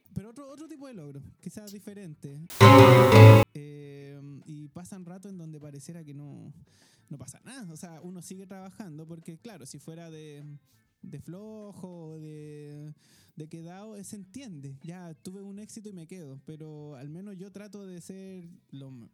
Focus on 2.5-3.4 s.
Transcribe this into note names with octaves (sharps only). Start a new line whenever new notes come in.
C3 C4 C#4
B2
A2 C#4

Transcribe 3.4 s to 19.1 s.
eh, y pasan rato en donde pareciera que no, no pasa nada. O sea, uno sigue trabajando porque, claro, si fuera de, de flojo de, de quedado, eh, se entiende. Ya tuve un éxito y me quedo. Pero al menos yo trato de ser lo,